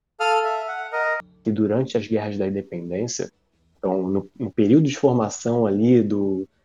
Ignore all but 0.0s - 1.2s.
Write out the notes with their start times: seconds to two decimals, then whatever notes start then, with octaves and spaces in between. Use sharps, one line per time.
0.20 A4 F5 D#6 F6
0.44 E5
0.68 F#5
0.92 A#4 D#5